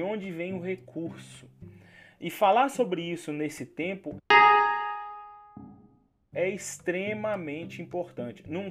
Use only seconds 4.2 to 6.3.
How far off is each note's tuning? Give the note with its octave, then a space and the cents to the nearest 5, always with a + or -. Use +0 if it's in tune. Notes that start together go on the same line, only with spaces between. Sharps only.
G#4 +0 A#5 +0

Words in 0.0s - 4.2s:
onde vem o recurso. E falar sobre isso nesse tempo